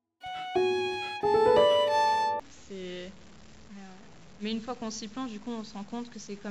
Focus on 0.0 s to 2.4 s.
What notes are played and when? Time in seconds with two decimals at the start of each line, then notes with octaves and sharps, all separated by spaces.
0.22 F#5
0.55 F#4 G#5
1.23 G#4 A5
1.34 A4
1.46 B4
1.56 D5 B5
1.90 A5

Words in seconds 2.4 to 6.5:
C'est mais une fois qu'on s'y plonge, du coup, on se rend compte que c'est quand